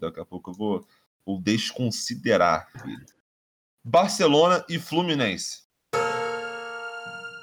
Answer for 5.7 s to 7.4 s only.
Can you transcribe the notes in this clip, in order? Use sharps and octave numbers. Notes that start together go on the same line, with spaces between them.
A#3 A4 A#4 C#5 F6